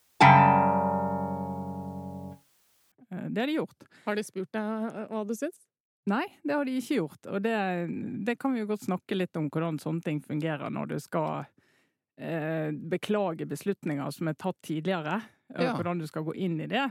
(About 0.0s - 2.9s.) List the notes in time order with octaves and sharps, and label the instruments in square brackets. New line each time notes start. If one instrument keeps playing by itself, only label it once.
[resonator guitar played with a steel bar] F#2 C#3 G3 G5 A5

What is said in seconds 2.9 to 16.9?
Eh, Det har de gjort. Har de spurt deg hva du syns? Nei, det har de ikke gjort. Og det, det kan vi jo godt snakke litt om hvordan sånne ting fungerer når du skal eh, beklage beslutninger som er tatt tidligere. Ja. Hvordan du skal gå inn i det.